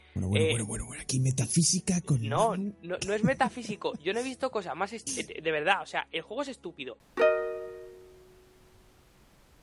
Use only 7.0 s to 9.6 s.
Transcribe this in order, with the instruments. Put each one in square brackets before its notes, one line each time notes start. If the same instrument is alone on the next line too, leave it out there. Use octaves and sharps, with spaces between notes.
[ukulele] F#4 A#4 D#5